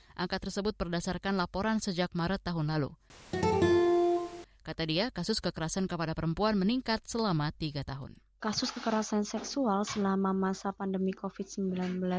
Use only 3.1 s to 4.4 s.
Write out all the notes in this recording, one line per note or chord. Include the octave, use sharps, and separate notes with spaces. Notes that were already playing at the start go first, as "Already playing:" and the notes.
F#4
A4
G4
F4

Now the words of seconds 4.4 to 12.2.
Kata dia, kasus kekerasan kepada perempuan meningkat selama tiga tahun kasus kekerasan seksual selama masa pandemi COVID-19